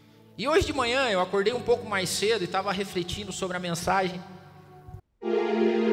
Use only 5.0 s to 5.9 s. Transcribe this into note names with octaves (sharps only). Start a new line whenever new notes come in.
A3 F4 G4 G#4 A#4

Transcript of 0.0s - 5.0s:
E hoje de manhã eu acordei um pouco mais cedo e estava refletindo sobre a mensagem.